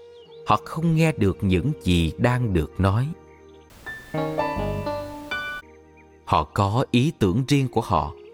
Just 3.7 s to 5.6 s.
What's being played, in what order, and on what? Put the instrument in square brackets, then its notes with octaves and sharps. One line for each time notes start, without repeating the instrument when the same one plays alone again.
[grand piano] A6
[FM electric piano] D#3 C#4
[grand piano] D5 A5 B5
[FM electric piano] G1 G#3
D4
[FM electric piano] D6 [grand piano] F#6